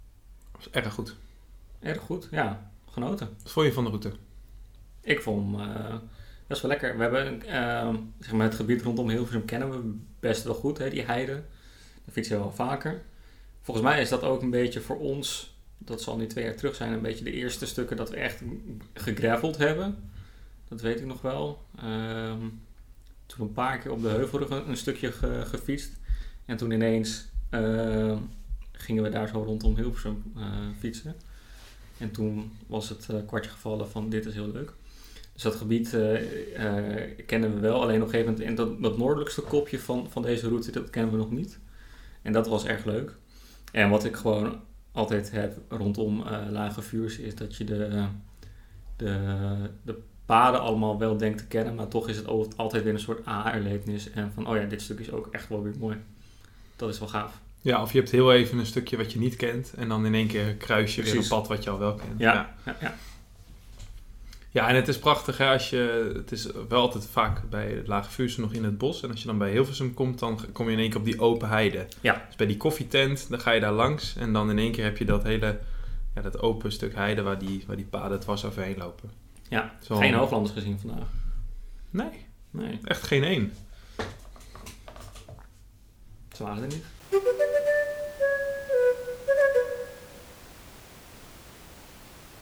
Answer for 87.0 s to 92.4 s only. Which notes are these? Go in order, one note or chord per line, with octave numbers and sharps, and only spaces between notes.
G4
B4
D5
D5
D5
C#5
C#5
B4
C#5
D5
C#5
B4